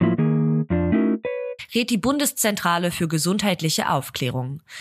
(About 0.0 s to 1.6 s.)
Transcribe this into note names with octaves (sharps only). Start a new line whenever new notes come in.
A2 F3 F#3 A#3 E4 F4
D#3 A#3 G#4
F2 F3 D4
A3 C#4 D#4 E4 F#4 A#4
B4 C#5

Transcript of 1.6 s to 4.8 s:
rät die Bundeszentrale für gesundheitliche Aufklärung.